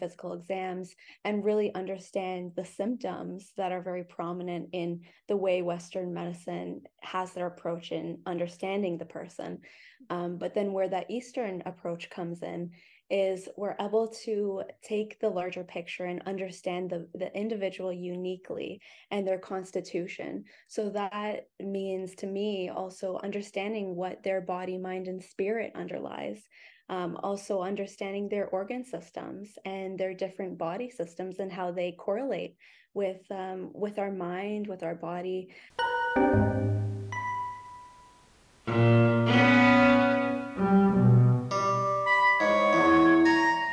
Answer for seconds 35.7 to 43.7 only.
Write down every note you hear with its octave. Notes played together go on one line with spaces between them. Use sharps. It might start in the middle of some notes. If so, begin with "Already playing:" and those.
B4 A#5 F#6
C4 D4 G4
G#2
B5
A#2
B3 C#4
G3
B2
G3
B5
G#2 C#5
E2
G#5 A#5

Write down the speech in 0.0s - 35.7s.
physical exams, and really understand the symptoms that are very prominent in the way Western medicine has their approach in understanding the person. Um, but then where that Eastern approach comes in is we're able to take the larger picture and understand the, the individual uniquely and their constitution. So that means to me also understanding what their body, mind, and spirit underlies. Um, also understanding their organ systems and their different body systems and how they correlate with um, with our mind, with our body.